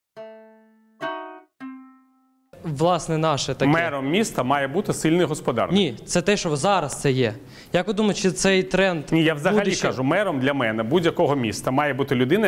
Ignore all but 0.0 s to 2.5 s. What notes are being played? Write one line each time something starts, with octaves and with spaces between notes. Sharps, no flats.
A3
D#4 F#4 D#5 E5
C4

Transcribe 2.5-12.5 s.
власне наше таке? Мером міста має бути сильний господарник. Ні, це те, що зараз це є. Як ви думаєте, чи цей тренд Ні, я взагалі буде ще? кажу, мером для мене будь-якого міста має бути людина,